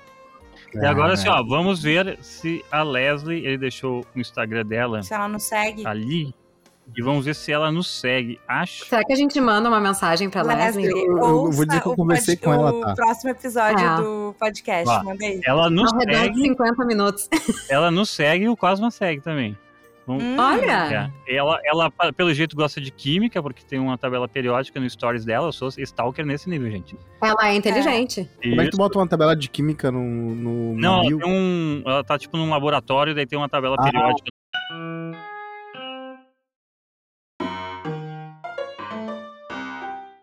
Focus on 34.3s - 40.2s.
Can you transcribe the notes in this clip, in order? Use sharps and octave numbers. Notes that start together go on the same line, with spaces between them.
F#5
E3
G#4
C4
F#2
D#3
F5
C#5
G#2
A3
D5
C2
G4